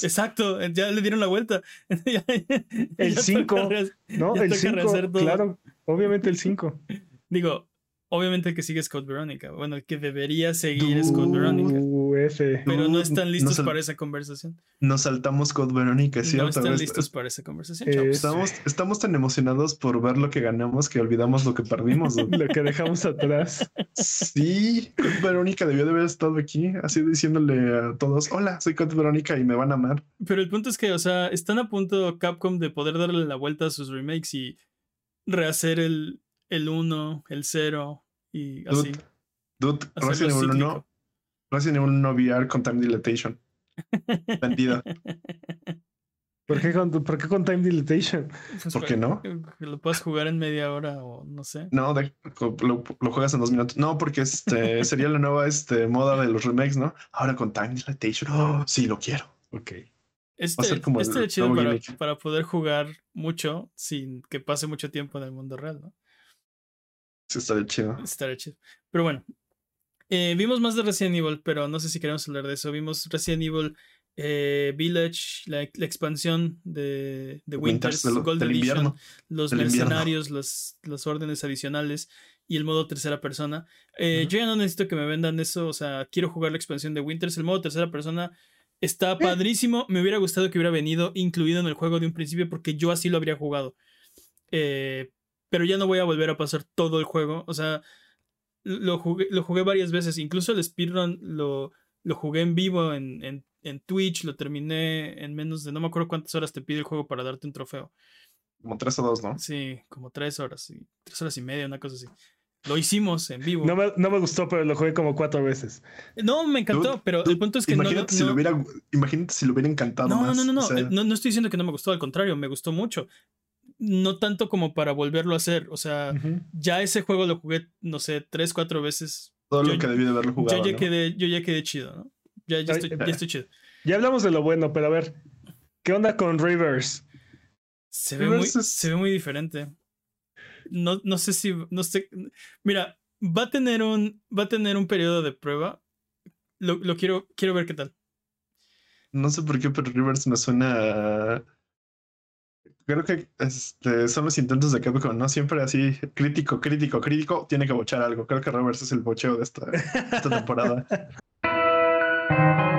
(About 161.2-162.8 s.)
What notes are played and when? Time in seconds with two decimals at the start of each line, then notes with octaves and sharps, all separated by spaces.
161.44 E4 B4
162.01 F#6
162.30 D#3 C5
162.58 F#3 G#5 C6